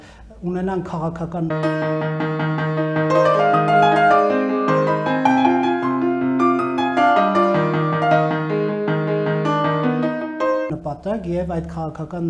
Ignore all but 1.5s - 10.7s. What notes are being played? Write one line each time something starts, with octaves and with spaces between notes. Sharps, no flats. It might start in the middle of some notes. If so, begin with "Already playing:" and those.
Already playing: D#3 D#5
D#4
D#3
D#3
D#3
D#3
D#3
D#4
D#3
D#4 C5
D5
G#3 F5
D#3 D#6
G#3 F5
G#5
D#4 F5
G#3 D5
C4
G#3
D#3 C5
D#4 B5
C4 G#5
C3 G5
G#5
F4 G5
F4 G#5
C3 C6
F4
C3
F4 D6
C3 D#6
F4 G#5
D4 F5
G3 D#5
F4 D5
D#3
D#3
D#3
F5
D#3 D#5
D#3
G#3
G#3
D#3
G#3
D#3
D4
D#3
B3
D#4
D#4
D#4 C5